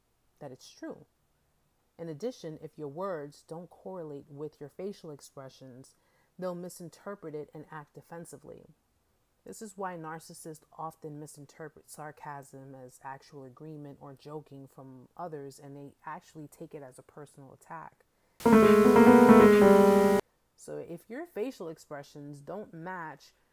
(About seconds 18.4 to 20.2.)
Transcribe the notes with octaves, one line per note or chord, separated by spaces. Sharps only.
A#3
A3
G#3
B3
A#3
B3
A3
G#3
G3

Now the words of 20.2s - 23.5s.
So if your facial expressions don't match